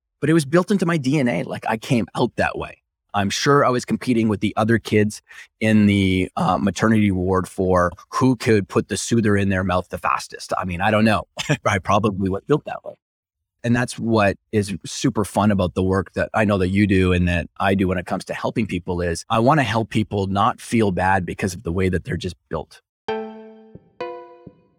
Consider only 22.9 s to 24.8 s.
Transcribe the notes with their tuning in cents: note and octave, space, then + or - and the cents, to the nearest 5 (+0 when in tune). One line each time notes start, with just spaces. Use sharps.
A3 -5 A4 +0 G5 +0
F4 +0 B4 +0